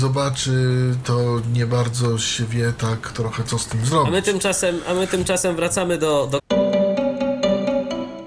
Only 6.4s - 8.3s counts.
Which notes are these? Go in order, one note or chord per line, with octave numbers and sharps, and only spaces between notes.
G3 B4
G3
C#4
C#4
G3 D5
C#4
E4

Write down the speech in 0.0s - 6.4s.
zobaczy, to nie bardzo się wie tak trochę co z tym A zrobić. my tymczasem, a my tymczasem wracamy do, do